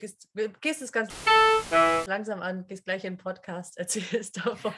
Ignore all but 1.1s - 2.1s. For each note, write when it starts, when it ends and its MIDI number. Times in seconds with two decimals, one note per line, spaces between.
1.25 1.55 69
1.72 1.97 52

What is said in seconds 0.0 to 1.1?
gehst, gehst es ganz